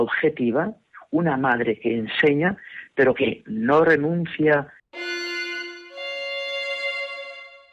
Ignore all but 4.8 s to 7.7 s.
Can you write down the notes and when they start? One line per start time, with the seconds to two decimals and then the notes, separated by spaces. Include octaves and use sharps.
4.95 F4 F#6
5.93 C#5 F5